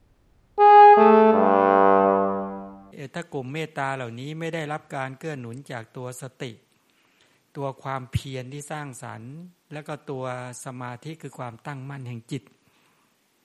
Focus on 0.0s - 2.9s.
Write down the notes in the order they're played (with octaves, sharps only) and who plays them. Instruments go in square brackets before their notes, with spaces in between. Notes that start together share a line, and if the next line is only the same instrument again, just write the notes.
[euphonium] G#4
A3
G2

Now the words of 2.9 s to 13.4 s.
ถ้ากลุ่มเมตตาเหล่านี้ไม่ได้รับการเกื้อหนุนจากตัวสติตัวความเพียรที่สร้างสรรค์แล้วก็ตัวสมาธิคือความตั้งมั่นแห่งจิต